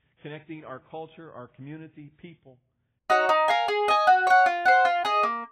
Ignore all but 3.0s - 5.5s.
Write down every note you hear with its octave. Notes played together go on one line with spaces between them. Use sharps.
D#4 F#4 C#5
D#4
A#4 F5 G#5
G#4
D#5 G#5
F#4
C#5 F#5
F4
C5 F#5
F4
G#4 D#5
A#3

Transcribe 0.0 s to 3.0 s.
connecting our culture, our community, people